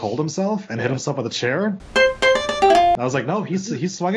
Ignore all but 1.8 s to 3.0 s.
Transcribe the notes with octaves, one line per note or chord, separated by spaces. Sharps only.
C5 C6
C5 C6
D5
D5
G4
E4
F4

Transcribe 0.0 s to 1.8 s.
cold himself and hit himself with a chair?